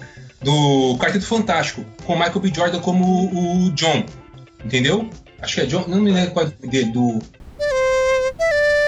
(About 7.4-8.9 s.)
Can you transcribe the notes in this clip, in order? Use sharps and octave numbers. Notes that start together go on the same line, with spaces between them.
D5
C5
E5
D5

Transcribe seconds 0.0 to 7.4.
Do Quarteto Fantástico, com o Michael B. Jordan como o John, entendeu? Acho que é John, não me lembro qual é dele, do